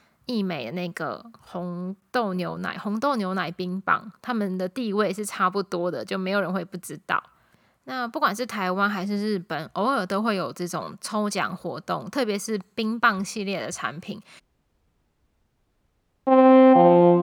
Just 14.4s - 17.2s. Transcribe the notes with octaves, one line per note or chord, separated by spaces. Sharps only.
C4
F3